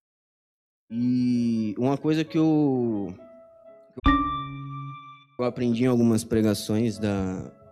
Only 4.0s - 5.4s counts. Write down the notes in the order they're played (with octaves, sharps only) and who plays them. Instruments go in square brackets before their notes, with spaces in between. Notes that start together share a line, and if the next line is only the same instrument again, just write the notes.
[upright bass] C#3 [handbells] C#4 D4 A#6 [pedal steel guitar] D6